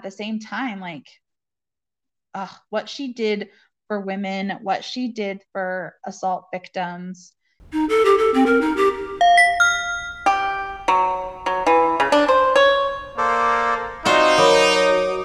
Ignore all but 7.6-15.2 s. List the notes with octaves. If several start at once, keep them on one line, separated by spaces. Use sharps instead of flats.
D#4
A4
G4
A4
C4
A#4
D#4
G4
F5
B6
F6
G4
F#3
F#3
E3
C#3
D4
C5
C#5
A#3 A4 C5 D5
C4 D#4 F4 F#4 C5 D5 D#5 C6
F#3 A#4 B5 D6 D#6
C#5